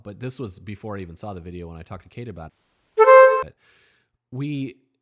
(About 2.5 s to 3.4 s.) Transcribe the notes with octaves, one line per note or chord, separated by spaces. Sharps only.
A4
C5